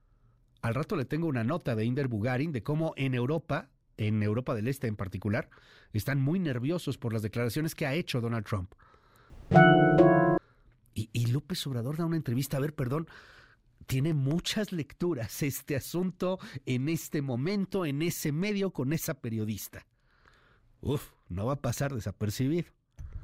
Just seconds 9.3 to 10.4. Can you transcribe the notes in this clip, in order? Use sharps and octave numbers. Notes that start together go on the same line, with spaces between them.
D3 D#3 F3 E5 F#5
E4 F4 C#5